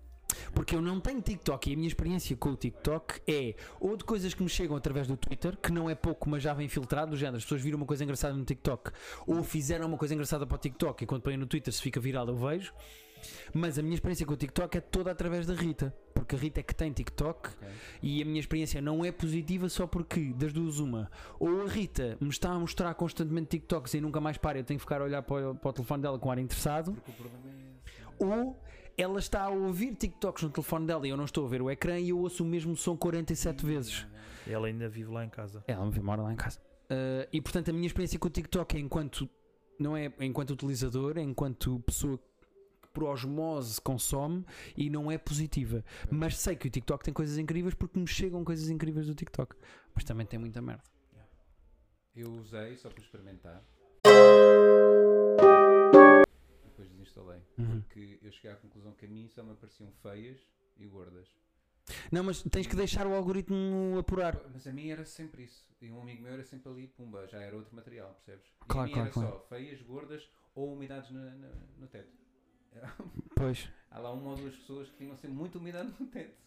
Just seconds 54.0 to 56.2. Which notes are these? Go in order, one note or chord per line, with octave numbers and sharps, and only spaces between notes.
G#3 C5 E5
G4 D#5
D4 G4 C#5